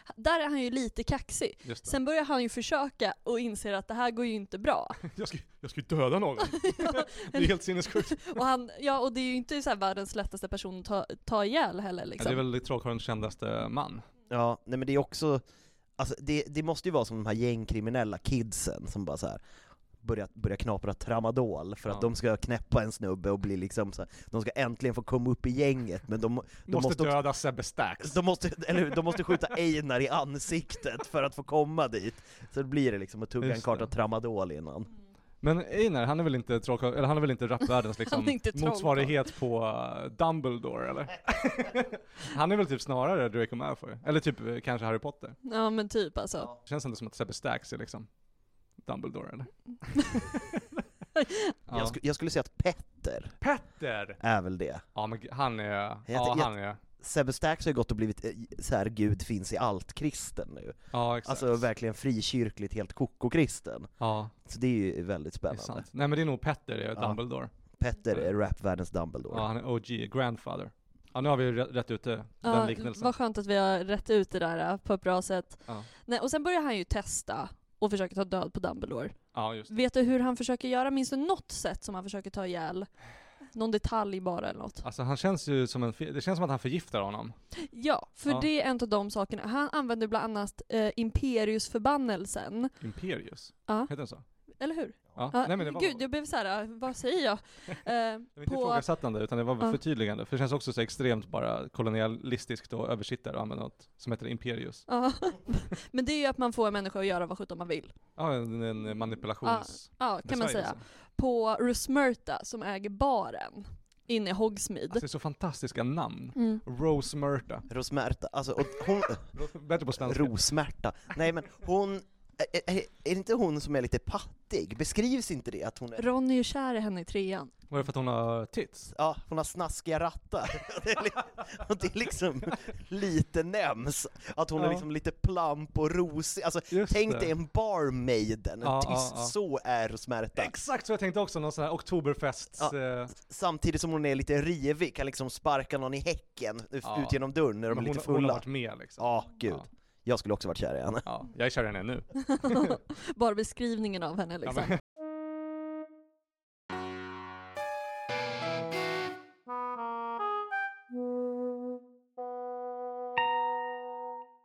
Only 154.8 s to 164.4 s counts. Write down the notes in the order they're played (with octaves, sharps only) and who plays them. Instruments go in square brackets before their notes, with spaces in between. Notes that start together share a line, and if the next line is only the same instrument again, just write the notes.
[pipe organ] D#4
[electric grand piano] F#2 F#4
[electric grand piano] D5 [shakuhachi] G#5
[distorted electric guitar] B2 A#3 [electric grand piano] B4 D5
[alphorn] E3 [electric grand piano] E5
[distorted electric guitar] D4 F5 [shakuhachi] F#4
[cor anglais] B3
A#3
G#4
G5
[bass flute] B3
[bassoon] B3
[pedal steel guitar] A#5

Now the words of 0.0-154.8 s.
Där är han ju lite kaxig. Det. Sen börjar han ju försöka och inser att det här går ju inte bra. Jag ska, jag ska ju döda någon. det är helt sinnessjukt. Och, han, ja, och det är ju inte så här världens lättaste person att ta, ta ihjäl heller Det liksom. är väl Trollkarlens kändaste man. Ja, nej men det är också, alltså det, det måste ju vara som de här gängkriminella kidsen som bara så här börjar, börjar knapra tramadol för att Ja. de ska knäppa en snubbe och bli liksom så här, de ska äntligen få komma upp i gänget men de, de Måste, måste, döda Sebbe Stax. de måste, eller de måste skjuta Einar i ansiktet för att få komma dit. Så då blir det liksom att tugga en Just karta det. tramadol innan. Men Einar, han är väl inte trollkarl, eller han är väl inte rapvärldens liksom inte motsvarighet på uh, Dumbledore eller? han är väl typ snarare Draco Malfoy, eller typ eh, kanske Harry Potter. Ja men typ alltså. Känns ändå som att Sebbe Stax är liksom Dumbledore eller? ja. Jag, sku, jag skulle säga att Petter Petter! är väl det. Ja men han är, ja jag- han är, Sebbe Stax har ju gått och blivit eh, så här Gud finns i allt-kristen nu. ja exakt. Alltså verkligen frikyrkligt, helt koko-kristen. ja, Så det är ju väldigt det spännande. Nej men det är nog Petter, är Ja. Dumbledore. Petter är rapvärldens Dumbledore. Ja han är OG, grandfather. Ja nu har vi rätt, rätt ute den Ja, liknelsen. vad skönt att vi har rätt ut det där äh, på ett bra sätt. Ja. Nej, och sen börjar han ju testa och försöker ta död på Dumbledore. ja just det. Vet du hur han försöker göra? Minns du något sätt som han försöker ta ihjäl? Någon detalj bara eller något? Alltså han känns ju som en, det känns som att han förgiftar honom. Ja, för Ja. det är en av de sakerna. Han använder bland annat eh, Imperiusförbannelsen. Imperius, Ja, heter den så? eller hur? Ja, Ja, nej men det var, Gud, jag blev så här, vad säger jag? Eh, det var inte på, ifrågasättande utan det var Ja. förtydligande. För det känns också så extremt bara kolonialistiskt och översittare att använda något som heter imperius. ja. Men det är ju att man får en människa att göra vad sjutton man vill. Ja, en, en manipulations... Ja, kan man säga. På Rusmerta som äger baren inne i Hogsmeade. Alltså det är så fantastiska namn. Mm. Rose Murta. Rosmärta, alltså och hon, Bättre på svenska. Rosmärta, nej men hon, är, är, är det inte hon som är lite pattig? Beskrivs inte det att hon är, Ronny är kär i henne i trean. Var det för att hon har tits? ja hon har snaskiga rattar? Det är, och det är liksom lite nämns, att hon är Ja. liksom lite plump och rosig, alltså Just tänk det. dig en barmaiden, en Ja, tyst, ja, ja. så är Rosmärta. Exakt så jag tänkte också, någon sån här oktoberfest... Ja. eh, Samtidigt som hon är lite rivig, kan liksom sparka någon i häcken Ja. ut genom dörren när de är men hon, lite hon har fulla. varit med liksom. Ja, gud. Ja. Jag skulle också varit kär i henne. Ja, jag är kär i henne nu. Bara beskrivningen av henne Ja, liksom.